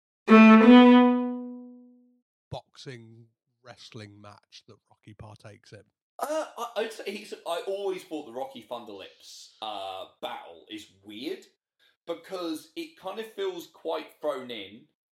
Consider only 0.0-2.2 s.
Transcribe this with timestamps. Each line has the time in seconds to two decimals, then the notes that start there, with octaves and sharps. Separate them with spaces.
0.29 A3
0.64 B3